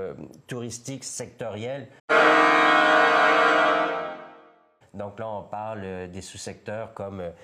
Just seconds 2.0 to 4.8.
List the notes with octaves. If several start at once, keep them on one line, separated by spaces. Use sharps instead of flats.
F2 D3 D#3 A3 A#3 D#4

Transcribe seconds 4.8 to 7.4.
Donc là, on parle des sous-secteurs comme